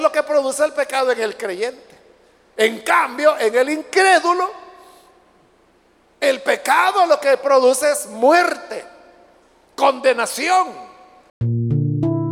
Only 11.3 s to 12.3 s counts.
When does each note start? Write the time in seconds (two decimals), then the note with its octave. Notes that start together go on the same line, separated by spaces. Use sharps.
11.41 A#2
11.71 D3
12.03 E4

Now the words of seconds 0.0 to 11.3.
lo que produce el pecado en el creyente. En cambio, en el incrédulo, el pecado lo que produce es muerte, condenación,